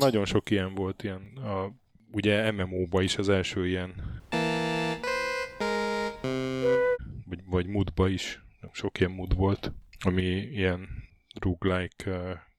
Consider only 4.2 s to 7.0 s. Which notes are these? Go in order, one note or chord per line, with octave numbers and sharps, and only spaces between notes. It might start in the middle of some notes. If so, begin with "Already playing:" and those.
E3 A#3 A5
B4 C5
G#3 A#4
C3
B4